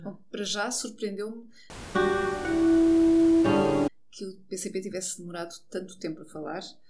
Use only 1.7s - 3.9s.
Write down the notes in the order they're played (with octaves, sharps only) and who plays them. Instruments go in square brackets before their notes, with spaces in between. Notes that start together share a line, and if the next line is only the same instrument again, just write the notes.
[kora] D4 F#4 G4
[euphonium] E4 [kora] F#5
[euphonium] D3 [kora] G3 C#4 G#4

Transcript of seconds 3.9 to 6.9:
que o PCP tivesse demorado tanto tempo a falar.